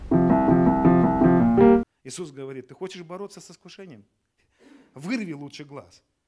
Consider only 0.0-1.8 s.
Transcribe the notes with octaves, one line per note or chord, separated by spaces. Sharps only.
C3 F3
C2
C3 F3
C2
C3 F3
C2
C3 F3
A#2
G3 A#3